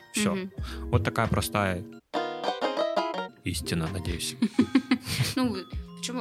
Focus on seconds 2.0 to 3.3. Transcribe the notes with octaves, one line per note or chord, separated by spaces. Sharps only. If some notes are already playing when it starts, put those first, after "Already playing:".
D#3 B3 F4
G4 B4 C5 F#5
C4 C#4 D#4 G#4 C5
E4 D#5 E5
E4 F4 G#4 E5 B5
F#3 A#4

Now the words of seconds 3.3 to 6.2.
истина, надеюсь. Ну, почему?